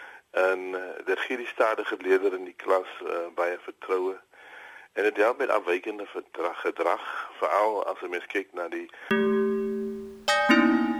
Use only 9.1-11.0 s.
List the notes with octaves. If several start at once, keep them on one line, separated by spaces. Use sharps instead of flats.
A3 G4
D5 G#5 D#6 G6 A#6
A#3 B3 C#4 D#4 E4 G#5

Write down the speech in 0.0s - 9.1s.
En uh, dit gee die stadige leerder in die klas uh, baie vertroue. En dit help met afwykende gedrag, gedrag veral as jy mens kyk na die